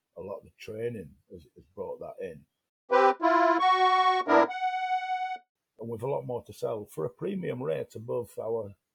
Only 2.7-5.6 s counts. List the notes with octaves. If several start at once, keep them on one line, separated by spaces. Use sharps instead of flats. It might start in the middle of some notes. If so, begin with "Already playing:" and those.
C4 G4 B4
E4 F4
F#4 C#6
A#2 B3 D4 E4 A#4
F#5